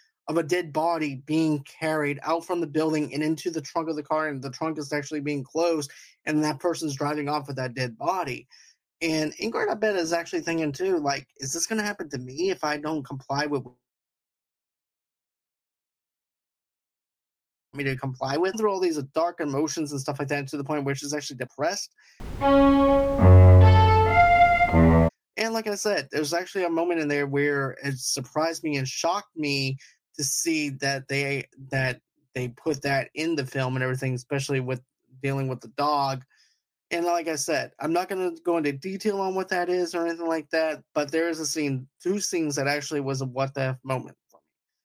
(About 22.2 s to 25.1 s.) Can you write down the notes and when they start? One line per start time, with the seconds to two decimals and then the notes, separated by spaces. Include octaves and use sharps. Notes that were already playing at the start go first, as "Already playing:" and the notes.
22.41 C#4
23.21 F#2
23.61 A4
24.10 F5
24.72 E2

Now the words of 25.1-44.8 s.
And like I said, there's actually a moment in there where it surprised me and shocked me to see that they that they put that in the film and everything, especially with dealing with the dog. And like I said, I'm not going to go into detail on what that is or anything like that, but there is a scene, two scenes that actually was a what the F moment for me.